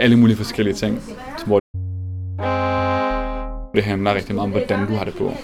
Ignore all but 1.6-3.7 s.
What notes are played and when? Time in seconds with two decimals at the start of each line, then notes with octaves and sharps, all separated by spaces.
1.74 F#2
2.40 G#3 C4
2.78 F#2
3.10 D#1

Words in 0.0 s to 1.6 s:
alle mulige forskellige ting, hvor